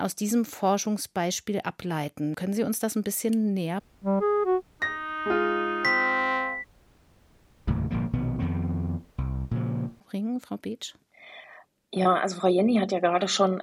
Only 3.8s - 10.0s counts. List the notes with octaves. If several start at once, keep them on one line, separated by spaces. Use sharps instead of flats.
G3
G#4
F#4
D#4 A#6
G#3 F4
C4 B6
F1 D#2 A2 C#3
G1 A#2 F3 A#3
A#1 B2 D#3 B3
F2 D#3 B3 C4
C2
A#2 C#3 F3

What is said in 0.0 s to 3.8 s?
aus diesem Forschungsbeispiel ableiten? Können Sie uns das ein bisschen näher